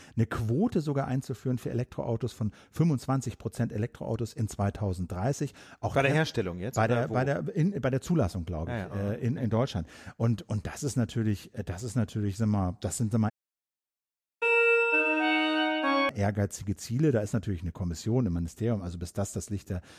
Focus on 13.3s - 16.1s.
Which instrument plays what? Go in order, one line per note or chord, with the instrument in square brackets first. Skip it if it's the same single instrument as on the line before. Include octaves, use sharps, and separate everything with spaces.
[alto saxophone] A#4 [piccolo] E7
[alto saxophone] D#4
[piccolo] F#5
[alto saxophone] C#4 [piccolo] C#6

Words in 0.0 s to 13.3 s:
eine Quote sogar einzuführen für Elektroautos von 25 Prozent Elektroautos in 2030. Auch Bei der her- Herstellung jetzt, Bei der, wo? bei der, in, bei der Zulassung, glaube ich, Ja, ja. äh, in, in Deutschland. Und, und das ist natürlich, äh, das ist natürlich, sag mal, das sind sag mal